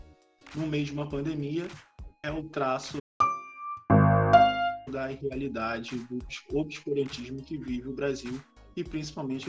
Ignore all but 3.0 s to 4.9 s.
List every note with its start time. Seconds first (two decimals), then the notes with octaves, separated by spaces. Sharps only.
3.20 D6
3.90 G#1
4.33 F5